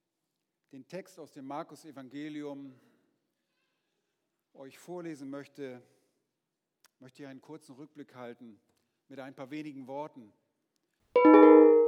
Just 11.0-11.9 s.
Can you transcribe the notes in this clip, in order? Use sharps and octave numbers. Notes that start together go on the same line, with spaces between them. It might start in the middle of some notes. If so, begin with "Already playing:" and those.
B4
D#4
G#4
A#4